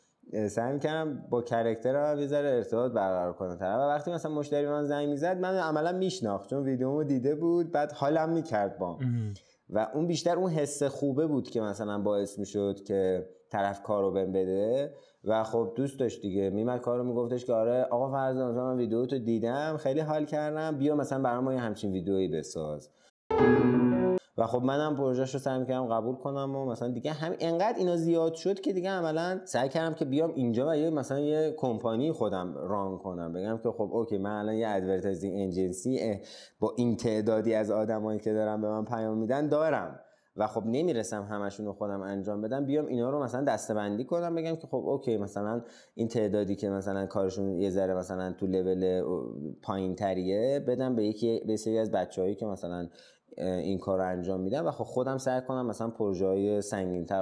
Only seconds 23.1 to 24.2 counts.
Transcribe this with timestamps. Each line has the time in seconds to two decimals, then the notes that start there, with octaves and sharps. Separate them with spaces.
23.31 A4
23.38 B2 G#4
23.56 B2
23.74 B2
23.91 F#3